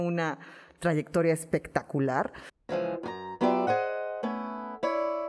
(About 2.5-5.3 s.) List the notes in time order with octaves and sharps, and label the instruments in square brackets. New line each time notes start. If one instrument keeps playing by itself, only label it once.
[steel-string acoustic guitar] C#3 E3 F3 G#3
F#2 G4 A#5
F#3 B3 F4 G4 D5 E5
G#4 C5 D#5 F#5
A3 B3 C#4 E4
E4 C#5 D5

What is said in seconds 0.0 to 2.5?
una trayectoria espectacular,